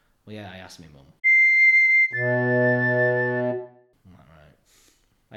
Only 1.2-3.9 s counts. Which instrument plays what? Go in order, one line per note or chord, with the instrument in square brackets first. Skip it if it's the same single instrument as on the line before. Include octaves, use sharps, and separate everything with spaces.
[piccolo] C7
[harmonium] B2 [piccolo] A6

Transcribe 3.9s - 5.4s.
Like, right. I